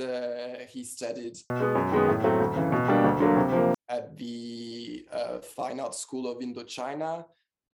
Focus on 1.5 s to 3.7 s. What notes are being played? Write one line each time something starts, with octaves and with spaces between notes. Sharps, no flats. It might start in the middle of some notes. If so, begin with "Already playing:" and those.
Already playing: B2
G#3 B3
F#2
D#3 G#3 B3
A2
F#3 A3 C4
D2
C#3 E3
B2
G3 A#3 D4
D2
D3 F#3 A#3
C3
F3 A#3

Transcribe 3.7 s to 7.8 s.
at the uh, Fine Art School of Indochina.